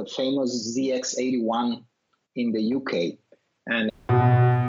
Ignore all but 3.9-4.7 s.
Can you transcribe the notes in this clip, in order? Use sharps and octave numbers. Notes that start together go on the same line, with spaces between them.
B2